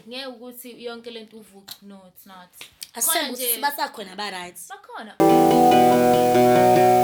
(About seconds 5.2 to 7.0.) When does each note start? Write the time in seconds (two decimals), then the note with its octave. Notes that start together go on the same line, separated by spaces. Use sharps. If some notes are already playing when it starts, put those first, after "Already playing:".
Already playing: E3 G3 G4 A4 C5
5.29 B3
5.51 B3
5.71 B2 B4
5.92 B3
6.13 B3
6.34 B2
6.55 F#3
6.76 F#3